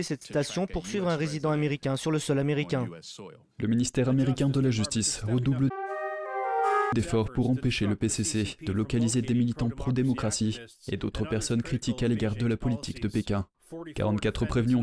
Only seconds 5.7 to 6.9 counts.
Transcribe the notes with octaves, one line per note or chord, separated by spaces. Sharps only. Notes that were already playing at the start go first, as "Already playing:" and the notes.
Already playing: G4
D#5
G4 C5
A#4
G#4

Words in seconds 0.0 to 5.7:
cette station pour suivre un résident américain sur le sol américain. Le ministère américain de la Justice redouble